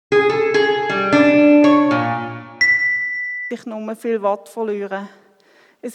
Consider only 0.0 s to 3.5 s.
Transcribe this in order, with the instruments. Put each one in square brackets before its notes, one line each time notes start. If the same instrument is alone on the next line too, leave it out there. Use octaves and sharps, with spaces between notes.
[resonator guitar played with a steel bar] G#4
A4
G#4
G3
D4
C#5
A#2
[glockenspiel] B6